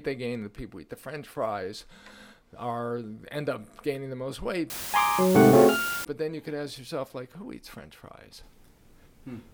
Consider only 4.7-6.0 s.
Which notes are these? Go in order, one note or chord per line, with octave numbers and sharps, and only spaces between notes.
G#5 A#5 C6 D6 D#6
F#3
G#2 C3 D#3 A3 G4 F#5
A3 C4 C#4 F4 F#4 G#4
F6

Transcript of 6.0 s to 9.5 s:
But then you could ask yourself, like, who eats French fries? Hmm.